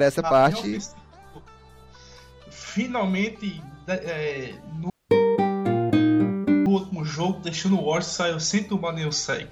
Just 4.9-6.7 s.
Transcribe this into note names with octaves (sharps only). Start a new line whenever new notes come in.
G3 A#4
G3 G4
A#2 F4
A#2 D#4
G3
G3 D4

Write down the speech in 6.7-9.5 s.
último jogo, deixando o Wars saiu sem tomar nenhum sec,